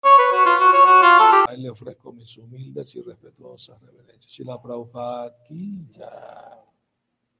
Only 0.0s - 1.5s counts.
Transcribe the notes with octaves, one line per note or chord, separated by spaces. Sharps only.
C#5
B4
F#4
F4
F#4
C#5
F#4
F4
A4
G4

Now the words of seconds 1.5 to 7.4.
A él le ofrezco mis humildes y respetuosas reverencias. Shila Prabhupada ki